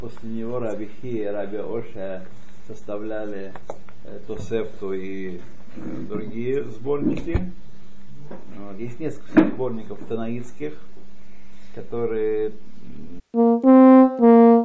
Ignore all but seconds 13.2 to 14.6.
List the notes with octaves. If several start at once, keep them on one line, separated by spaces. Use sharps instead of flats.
A#3
C4
A#3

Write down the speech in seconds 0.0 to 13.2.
после него Раби Хи и Раби Оша составляли э, Тосефту и э, другие сборники. Вот. Есть несколько сборников танаитских, которые